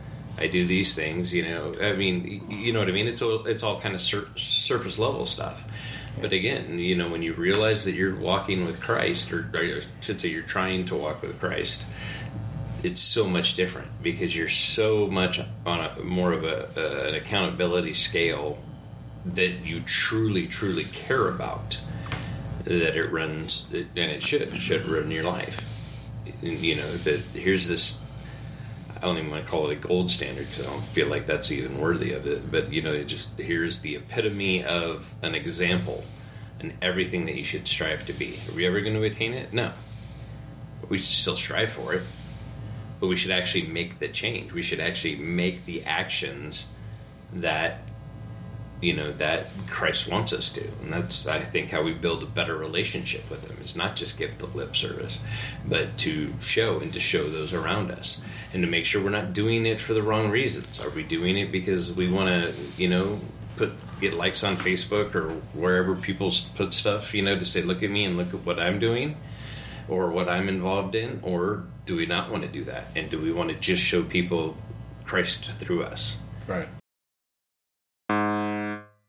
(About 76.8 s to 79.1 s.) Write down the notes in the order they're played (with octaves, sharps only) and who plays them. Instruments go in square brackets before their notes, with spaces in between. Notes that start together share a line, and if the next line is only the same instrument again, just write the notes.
[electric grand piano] G#2